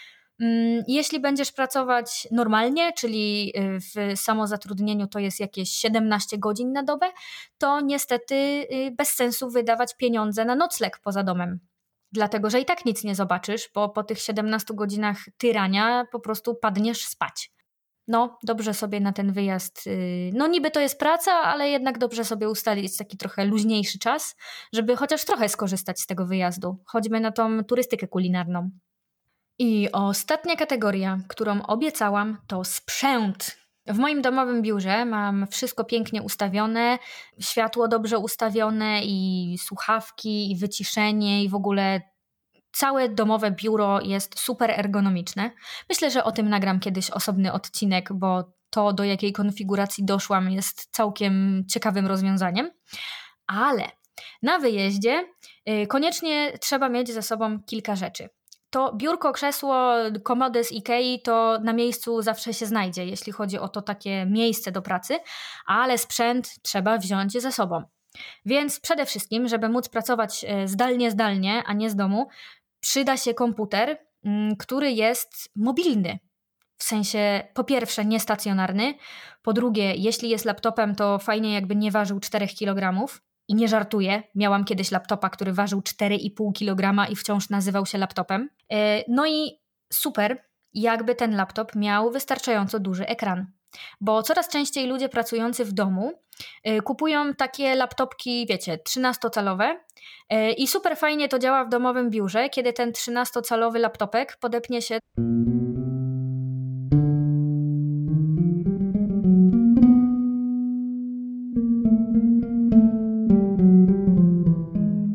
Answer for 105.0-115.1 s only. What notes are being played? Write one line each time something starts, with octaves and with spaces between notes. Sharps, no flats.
A#2
B2
C3
D3
D#3
F3
G3
G3
G#3
G3
F#3
A#3
C4
B3
A#3
A3
A#3
A#3
A3
G3
F#3
G3
F#3
F3
E3
G#3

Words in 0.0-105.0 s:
mm, jeśli będziesz pracować normalnie, czyli w samozatrudnieniu to jest jakieś 17 godzin na dobę, to niestety bez sensu wydawać pieniądze na nocleg poza domem dlatego że i tak nic nie zobaczysz, bo po tych 17 godzinach tyrania po prostu padniesz spać. No, dobrze sobie na ten wyjazd, y, no niby to jest praca, ale jednak dobrze sobie ustalić taki trochę luźniejszy czas, żeby chociaż trochę skorzystać z tego wyjazdu. Chodźmy na tą turystykę kulinarną. I ostatnia kategoria, którą obiecałam, to sprzęt. W moim domowym biurze mam wszystko pięknie ustawione, światło dobrze ustawione i słuchawki, i wyciszenie, i w ogóle całe domowe biuro jest super ergonomiczne. Myślę, że o tym nagram kiedyś osobny odcinek, bo to, do jakiej konfiguracji doszłam, jest całkiem ciekawym rozwiązaniem. Ale na wyjeździe y, koniecznie trzeba mieć ze sobą kilka rzeczy to biurko, krzesło, komody z Ikei to na miejscu zawsze się znajdzie, jeśli chodzi o to takie miejsce do pracy, ale sprzęt trzeba wziąć ze sobą. Więc przede wszystkim, żeby móc pracować e, zdalnie, zdalnie, a nie z domu, przyda się komputer, mm, który jest mobilny. W sensie, po pierwsze, niestacjonarny, po drugie, jeśli jest laptopem, to fajnie jakby nie ważył 4 kg, i nie żartuję, miałam kiedyś laptopa, który ważył 4,5 kg i wciąż nazywał się laptopem. E, no i super, jakby ten laptop miał wystarczająco duży ekran. Bo coraz częściej ludzie pracujący w domu y, kupują takie laptopki, wiecie, 13-calowe y, i super fajnie to działa w domowym biurze, kiedy ten 13-calowy laptopek podepnie się